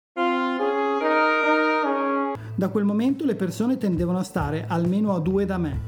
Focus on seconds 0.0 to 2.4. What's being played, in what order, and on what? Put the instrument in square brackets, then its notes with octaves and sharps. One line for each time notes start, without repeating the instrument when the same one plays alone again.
[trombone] C4 [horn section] F4
[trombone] C#4 [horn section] G#4
[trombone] D#4 [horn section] A#4
[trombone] D#4
[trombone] C#4 [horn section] G#4